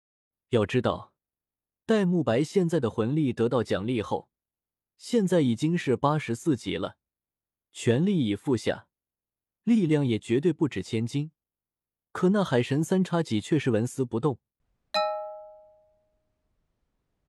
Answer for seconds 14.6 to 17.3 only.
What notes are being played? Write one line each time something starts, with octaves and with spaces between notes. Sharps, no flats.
D#5 G#5 E6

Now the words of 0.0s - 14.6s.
要知道，戴沐白现在的魂力得到奖励后，现在已经是八十四级了，全力以赴下，力量也绝对不止千斤。可那海神三叉戟却是纹丝不动。